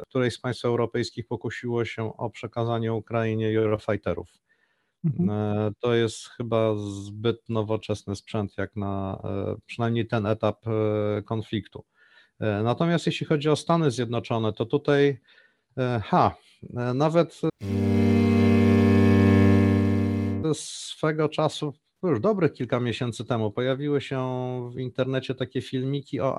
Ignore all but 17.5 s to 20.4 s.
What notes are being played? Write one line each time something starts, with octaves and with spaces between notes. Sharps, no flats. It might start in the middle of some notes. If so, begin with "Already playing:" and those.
G2 A#3